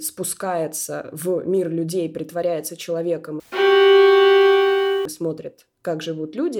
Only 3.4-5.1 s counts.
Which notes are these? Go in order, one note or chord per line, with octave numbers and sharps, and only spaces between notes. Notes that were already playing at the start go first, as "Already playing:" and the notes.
F#4 G4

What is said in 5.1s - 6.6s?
и смотрит, как живут люди,